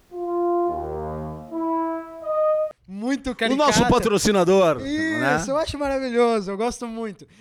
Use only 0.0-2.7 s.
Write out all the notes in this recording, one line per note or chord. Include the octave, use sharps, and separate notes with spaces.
F4
D#2
E4
D#5